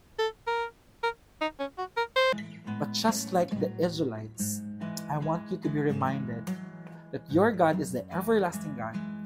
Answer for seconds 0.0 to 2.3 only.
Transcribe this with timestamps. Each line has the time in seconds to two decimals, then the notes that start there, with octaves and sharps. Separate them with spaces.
0.19 A4
0.47 A#4
1.03 A#4
1.41 D#4
1.59 C#4
1.78 F#4
1.97 A#4
2.16 C5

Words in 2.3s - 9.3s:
But just like the Israelites, I want you to be reminded that your God is the everlasting God,